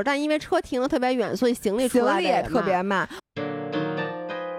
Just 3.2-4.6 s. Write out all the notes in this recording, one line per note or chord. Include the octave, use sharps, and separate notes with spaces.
A#2 D3 F#3 A#3
D#3 F#3 D#4 F4 F#4
F3 D5 A5 A#5
B4 C5 D#5 G5 G#5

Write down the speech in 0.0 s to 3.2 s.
但因为车停的特别远，所以行李出来行李也特别慢。